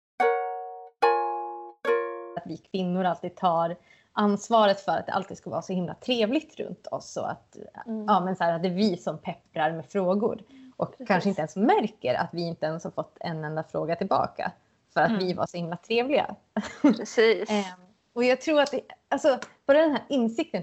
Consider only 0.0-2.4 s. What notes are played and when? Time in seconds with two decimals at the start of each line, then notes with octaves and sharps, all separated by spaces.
0.20 A#4 C#5 F#5
1.02 F4 A#4 C#5 G#5
1.85 F4 A#4 C#5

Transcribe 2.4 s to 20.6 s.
att vi kvinnor alltid tar ansvaret för att det alltid ska vara så himla trevligt runt oss. Och att, Mm. ja, men så här, att det är vi som pepprar med frågor. Och Precis. kanske inte ens märker att vi inte ens har fått en enda fråga tillbaka. För att Mm. vi var så himla trevliga. Precis. Eh, och jag tror att det, alltså, bara den här insikten